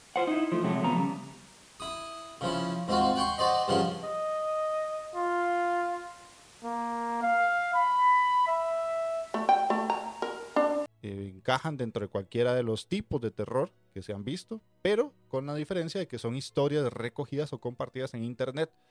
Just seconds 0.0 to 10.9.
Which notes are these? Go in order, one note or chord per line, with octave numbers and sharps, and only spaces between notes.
F4 C5 F#5
D#4 E4
F3 A3
C3 F#3 G#3 A3
F3 A3 B3 A#5
C#3 G3
E4 D#6
C#3 F3 E4
G#2 C4 F4 F#4
F#5 G5 C6 C#6
F#4 C5 D5 D#5
G2 C#3 F3 F#5 C6
D#5
F4
A#3
F5
B5
E5
A3
G5
A3
A#5
A#4
D4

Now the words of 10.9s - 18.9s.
encajan dentro de cualquiera de los tipos de terror que se han visto, pero con la diferencia de que son historias recogidas o compartidas en Internet,